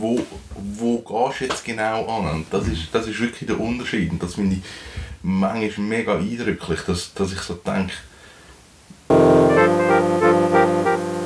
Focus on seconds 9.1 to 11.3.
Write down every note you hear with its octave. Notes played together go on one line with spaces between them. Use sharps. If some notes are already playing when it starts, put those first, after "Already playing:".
Already playing: F2 C3 D#3
D5
G2 F3 A4 C5
C5
G4 A#4
G2 F3 F4 A4
G4 A#4
G2 F3 G4 A#4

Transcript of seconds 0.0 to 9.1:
Wo, wo gehst du jetzt genau an? Und das ist, das ist wirklich der Unterschied. Und das finde ich manchmal mega eindrücklich, dass, dass ich so denke,